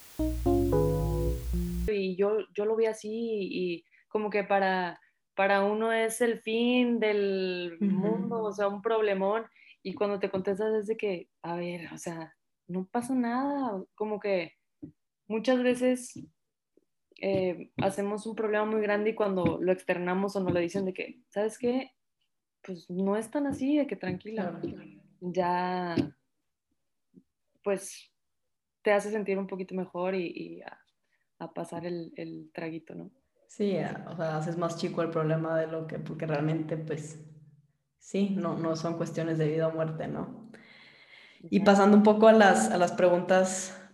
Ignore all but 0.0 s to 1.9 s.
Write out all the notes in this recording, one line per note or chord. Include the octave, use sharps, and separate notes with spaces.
A#1 D#4
G#2 C#4 F4
D#3 G#4 B4
A#1
B1
F3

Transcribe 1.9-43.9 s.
y yo, yo lo vi así y como que para, para uno es el fin del mundo, o sea, un problemón y cuando te contestas es de que, a ver, o sea, no pasa nada, como que muchas veces eh, hacemos un problema muy grande y cuando lo externamos o nos lo dicen de que, ¿sabes qué? Pues no es tan así, de que tranquila, ya, pues te hace sentir un poquito mejor y, a, pasar el, el, traguito, ¿no? Sí, o sea, haces más chico el problema de lo que, porque realmente, pues, sí, no, no son cuestiones de vida o muerte, ¿no? Y pasando un poco a las, a las preguntas,